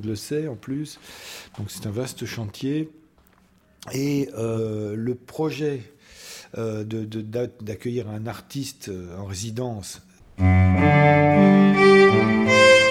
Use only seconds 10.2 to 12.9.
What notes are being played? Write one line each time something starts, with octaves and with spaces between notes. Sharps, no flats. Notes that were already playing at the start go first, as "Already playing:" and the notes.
F#2
D3
G3
G4
A2
C5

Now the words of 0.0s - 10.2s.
le sait en plus. Donc c'est un vaste chantier. Et euh, le projet d'accueillir un artiste en résidence,